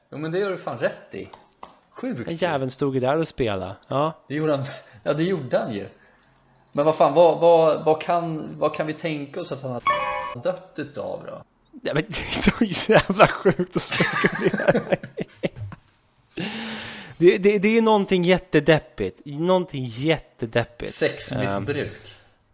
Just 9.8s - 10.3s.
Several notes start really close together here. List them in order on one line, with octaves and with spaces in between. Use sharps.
C#6 D5 B5 C5 G#5